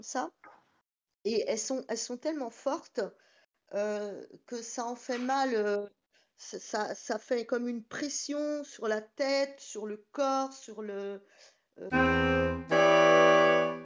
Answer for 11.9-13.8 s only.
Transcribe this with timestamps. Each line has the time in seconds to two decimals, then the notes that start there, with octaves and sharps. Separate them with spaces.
11.92 E2 C4
12.71 E3 B3 G4 C#5 D5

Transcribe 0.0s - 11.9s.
ça, et elles sont, elles sont tellement fortes euh, que ça en fait mal. Euh, ça, ça, fait comme une pression sur la tête, sur le corps, sur le,